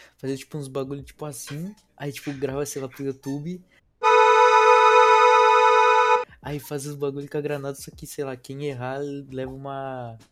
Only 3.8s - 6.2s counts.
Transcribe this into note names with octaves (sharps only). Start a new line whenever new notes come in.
A4 B4 D#6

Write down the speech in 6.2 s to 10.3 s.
Aí faz os bagulho com a granada, só que, sei lá, quem errar leva uma.